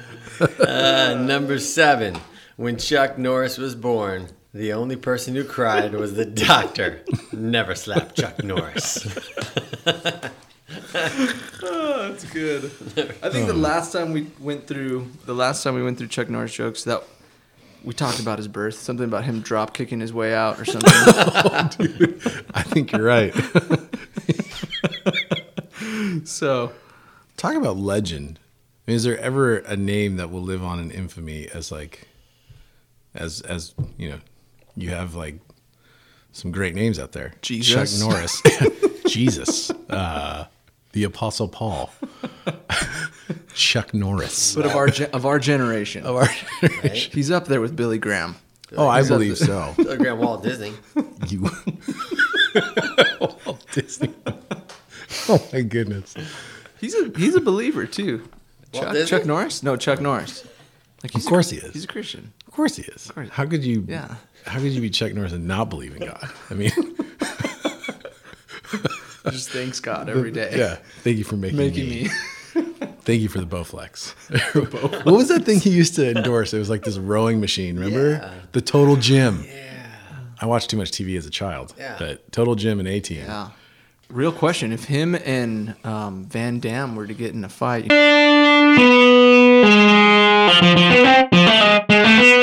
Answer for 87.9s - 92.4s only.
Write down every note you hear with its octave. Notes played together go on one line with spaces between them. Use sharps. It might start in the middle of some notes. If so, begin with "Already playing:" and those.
Already playing: D4
B3
G#3
F3
F3
F3
B3
C4
F3
A3
G#3
G#3
A3
B3